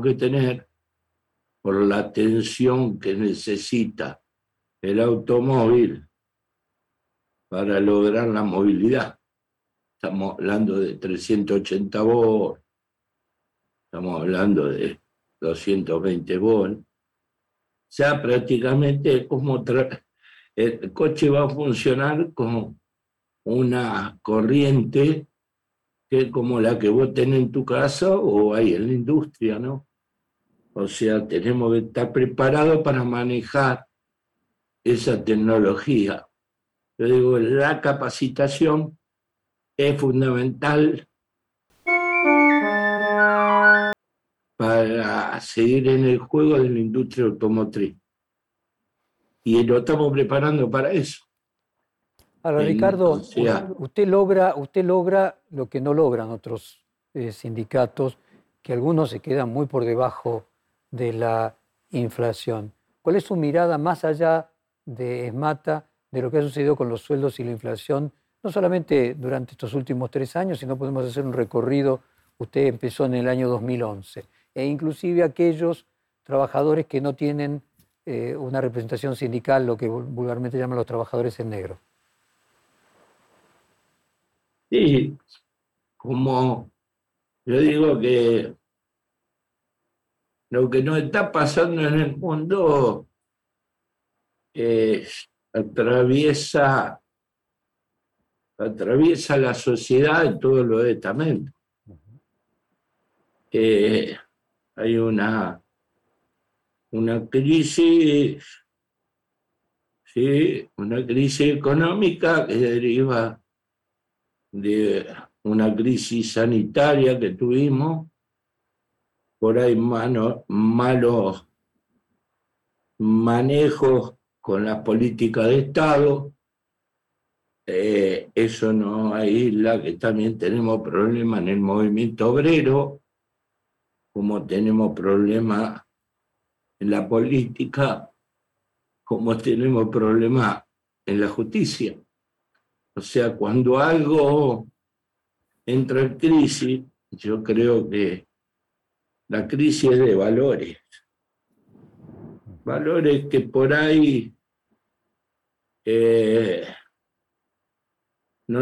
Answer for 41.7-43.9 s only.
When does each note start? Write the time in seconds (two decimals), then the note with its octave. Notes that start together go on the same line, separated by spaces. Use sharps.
41.87 F4 C#7
41.99 C#7
42.12 D7
42.24 D4 C#7
42.36 C#7
42.50 A6
42.61 G#3 A6
42.98 G#3 A6
43.17 F#6
43.27 F6
43.36 D6
43.48 B5
43.61 F#6
43.74 A6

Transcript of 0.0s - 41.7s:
que tener por la atención que necesita el automóvil para lograr la movilidad. Estamos hablando de 380 volts, estamos hablando de 220 volts. O sea, prácticamente como el coche va a funcionar con una corriente que es como la que vos tenés en tu casa o hay en la industria, ¿no? O sea, tenemos que estar preparados para manejar esa tecnología. Yo digo, la capacitación es fundamental